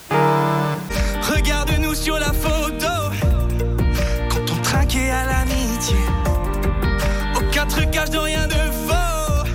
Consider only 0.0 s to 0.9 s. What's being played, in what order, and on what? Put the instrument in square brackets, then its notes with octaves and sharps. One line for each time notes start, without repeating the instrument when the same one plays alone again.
[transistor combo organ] D3 [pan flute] F#3 [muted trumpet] E4 [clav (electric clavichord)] G#4 A#4